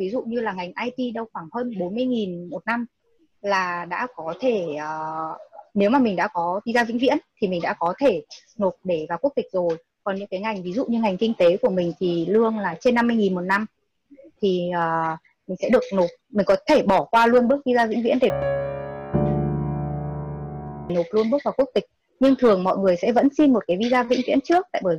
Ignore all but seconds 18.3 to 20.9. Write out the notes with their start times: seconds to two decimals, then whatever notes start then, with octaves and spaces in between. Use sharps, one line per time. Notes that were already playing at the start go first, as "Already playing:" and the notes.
Already playing: C#2 C#4 C#5 D5 F5
18.42 C#5
19.13 D2 D3 F3 G#3 D5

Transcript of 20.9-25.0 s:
nộp luôn bước vào quốc tịch nhưng thường mọi người sẽ vẫn xin một cái visa vĩnh viễn trước tại bởi